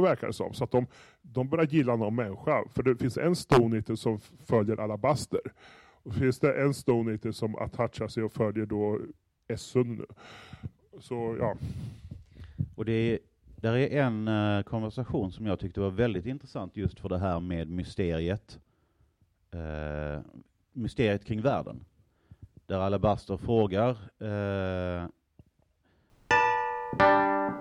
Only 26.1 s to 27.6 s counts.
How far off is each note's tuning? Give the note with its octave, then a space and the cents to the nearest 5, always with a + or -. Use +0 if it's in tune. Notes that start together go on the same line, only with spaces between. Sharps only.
B4 -35 D5 +25 A5 +0
G3 +0 D4 +0